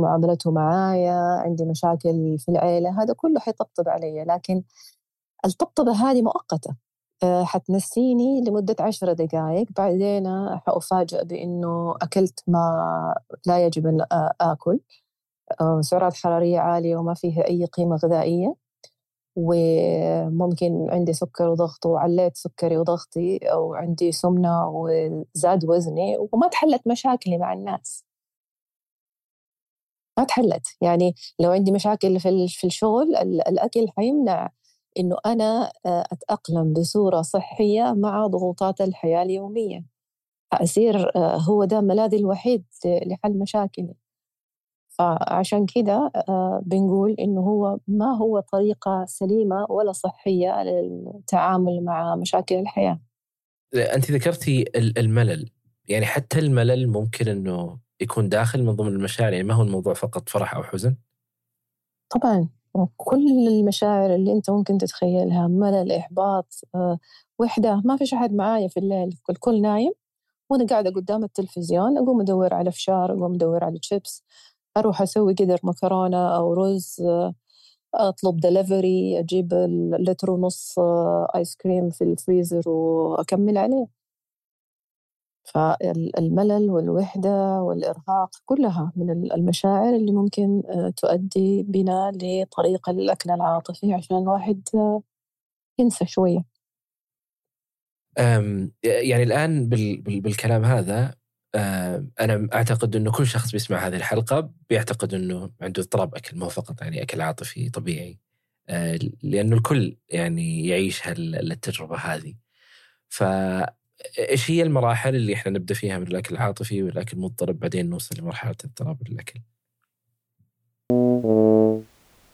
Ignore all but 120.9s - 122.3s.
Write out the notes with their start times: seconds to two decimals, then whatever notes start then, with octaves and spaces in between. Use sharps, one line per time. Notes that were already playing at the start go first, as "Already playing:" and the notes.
Already playing: B2
121.24 A2